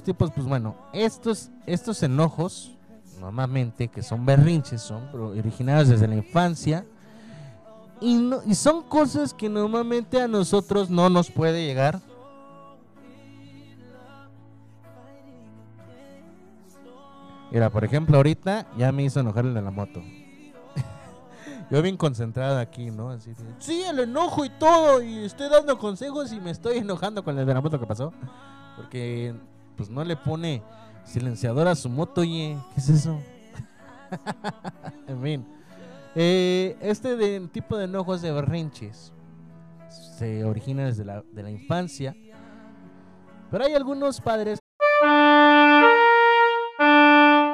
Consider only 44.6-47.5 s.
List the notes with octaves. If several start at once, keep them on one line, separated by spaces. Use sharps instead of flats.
D5
D4
A#4
D4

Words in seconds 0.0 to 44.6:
tipos, pues bueno, estos, estos enojos, normalmente que son berrinches, son originados desde la infancia y, no- y son cosas que normalmente a nosotros no nos puede llegar. Mira, por ejemplo, ahorita ya me hizo enojar el de la moto. Yo bien concentrado aquí, ¿no? Así de, sí, el enojo y todo, y estoy dando consejos y me estoy enojando con el de la moto que pasó. Porque, pues no le pone silenciador a su moto, oye, ¿qué es eso? en fin, eh, este tipo de enojos de berrinches se origina desde la, de la infancia. Pero hay algunos padres